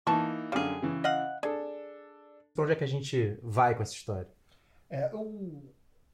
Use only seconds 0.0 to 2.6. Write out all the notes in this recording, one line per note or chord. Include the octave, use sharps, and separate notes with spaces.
E3 A#3 D#4 A5 C#6
F#2 D3 G3 G#4 F5
C#3 E3
D#5 F5 F#5
D4 G#4 A4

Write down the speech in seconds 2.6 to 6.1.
Para onde é que a gente vai com essa história? É, eu,